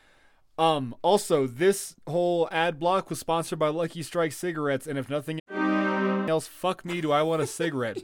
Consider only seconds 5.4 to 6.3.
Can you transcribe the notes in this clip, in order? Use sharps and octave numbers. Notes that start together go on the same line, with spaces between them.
G3 C4 D#4 G4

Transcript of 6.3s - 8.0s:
else, fuck me, do I want a cigarette?